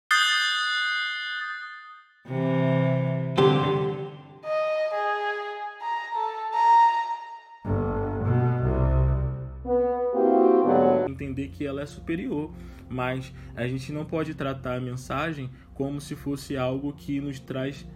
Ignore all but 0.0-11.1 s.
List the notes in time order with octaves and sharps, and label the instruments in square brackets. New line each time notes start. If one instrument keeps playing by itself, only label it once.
[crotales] D#6 F#6 G6 A6 C7 G7
[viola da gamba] C3 E3
[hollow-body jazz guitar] G2 C4 G4 [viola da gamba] D3
[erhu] D#5
G#4
A#5
A4
A#5
[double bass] G1
B2
C2
[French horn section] B3
A#3 C4 E4 F#4 G4
G#2 D3 F#3 A3 B3